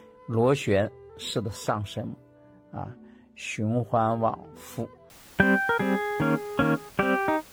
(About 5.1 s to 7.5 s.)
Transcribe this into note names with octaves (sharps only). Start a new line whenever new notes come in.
G3 C4 G5
A#4
G3 C4 G#4
D#3 A#3 C#4
D#3 A#3 C#4
G3 C4 G4
D#4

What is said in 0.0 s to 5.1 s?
螺旋式的上升，啊，循环往复，